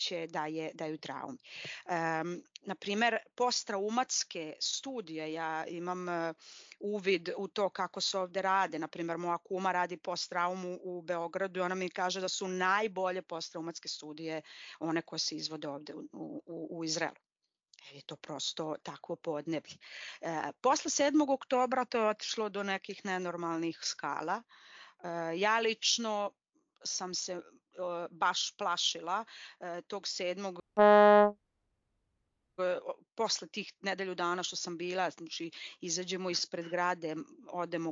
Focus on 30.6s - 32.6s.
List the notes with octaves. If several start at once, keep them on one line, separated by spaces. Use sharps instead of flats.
G#3